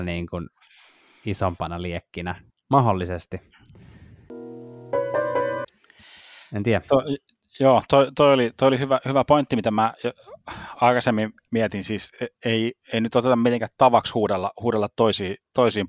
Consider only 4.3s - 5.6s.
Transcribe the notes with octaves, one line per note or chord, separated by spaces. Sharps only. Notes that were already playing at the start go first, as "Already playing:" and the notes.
Already playing: B2 E4 A#4
B4 C#5
C5 D5
B4 C#5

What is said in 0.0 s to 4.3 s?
niin kuin isompana liekkinä, mahdollisesti.